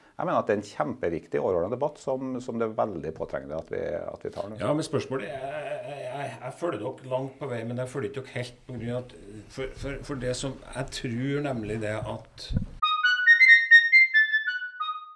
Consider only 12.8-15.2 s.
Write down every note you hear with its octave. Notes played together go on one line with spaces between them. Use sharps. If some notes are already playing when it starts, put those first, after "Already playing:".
D#6
F#6
A#6
C7
A#6
A#6
C7
A6
A6
F#6
D#6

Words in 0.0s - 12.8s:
Jeg mener at det er en kjempeviktig overordna debatt som, som, det er veldig påtrengende at vi, at vi tar nå. Ja, men spørsmålet jeg, jeg, jeg, følger dere langt på vei, men jeg følger ikke dere helt på grunn av for, for, for, det som Jeg tror nemlig det at